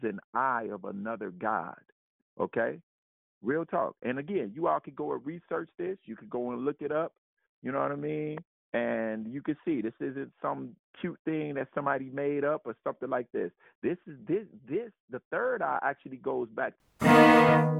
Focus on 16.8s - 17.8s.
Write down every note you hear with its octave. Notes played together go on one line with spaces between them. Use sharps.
D#3 A#3 B3